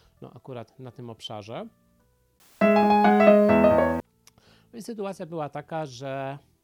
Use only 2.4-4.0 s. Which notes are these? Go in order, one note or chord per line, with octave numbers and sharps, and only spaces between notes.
G#3 E5
G#5
G#3
G#5
G#3 F#5
E5
G#3 D#5
E2 E5
D#5
E2
C#5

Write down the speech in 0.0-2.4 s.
no akurat na tym obszarze.